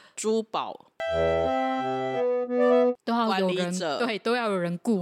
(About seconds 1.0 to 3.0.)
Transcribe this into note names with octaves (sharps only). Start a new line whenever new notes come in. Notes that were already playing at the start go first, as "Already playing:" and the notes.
Already playing: E5 G5
E2
C4
C3
B3
B3
D5
E5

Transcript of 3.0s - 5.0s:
都要有人对，都要有人雇。